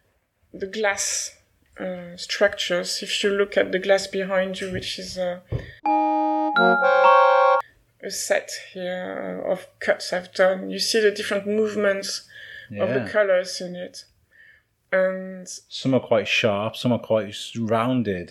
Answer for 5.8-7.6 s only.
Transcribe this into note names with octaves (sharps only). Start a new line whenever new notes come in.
D#4 G#5
F#3 A#3 F6
C5 C#5 G5
A#5 C#6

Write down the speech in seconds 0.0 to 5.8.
the glass uh, structures. If you look at the glass behind you, which is uh,